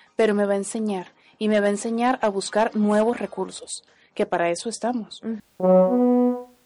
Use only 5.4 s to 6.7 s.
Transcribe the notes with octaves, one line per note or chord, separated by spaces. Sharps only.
F#3
B3